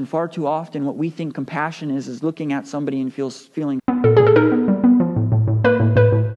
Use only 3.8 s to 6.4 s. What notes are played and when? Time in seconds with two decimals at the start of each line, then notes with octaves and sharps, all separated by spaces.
3.88 B3
4.04 A#2 A4
4.17 A#2 G#4
4.27 A4
4.36 D#4 A#4
4.52 B3
4.68 G3
4.84 B3
5.00 F3
5.16 A2
5.32 A2
5.48 A2
5.64 A#3 B4
5.80 A2
5.96 A2 B4
6.12 A2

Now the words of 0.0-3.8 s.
Far too often, what we think compassion is, is looking at somebody and feels, feeling